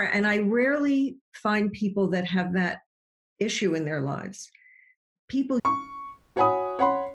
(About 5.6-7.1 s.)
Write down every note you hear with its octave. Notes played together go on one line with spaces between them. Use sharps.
C#6
F#4 C#5 F#5 G#5 B5 D#6
C#5 F#5 B5 C6